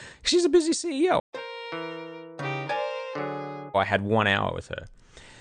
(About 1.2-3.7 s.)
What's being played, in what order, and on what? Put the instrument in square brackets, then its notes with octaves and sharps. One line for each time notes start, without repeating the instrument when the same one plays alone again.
[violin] A#4 [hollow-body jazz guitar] C5
[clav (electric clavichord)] E3
[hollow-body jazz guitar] C#3 [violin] D#4 G4
[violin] A#4 C5 [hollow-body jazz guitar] D5 G#5
[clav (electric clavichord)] D3 F#3 [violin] G#4